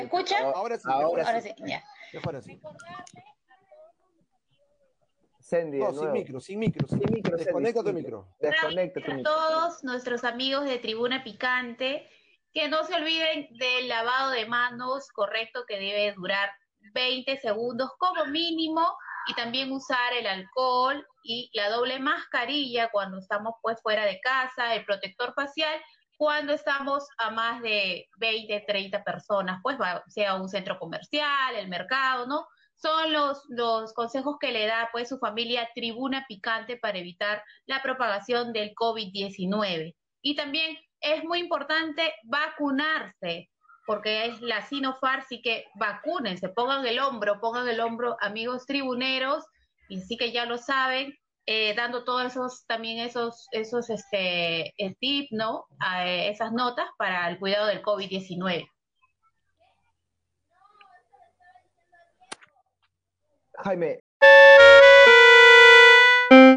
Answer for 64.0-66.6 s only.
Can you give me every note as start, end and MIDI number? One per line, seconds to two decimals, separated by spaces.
64.22 65.03 73
64.22 64.58 81
64.58 64.80 70
64.82 66.34 71
65.07 66.04 70
66.31 66.50 60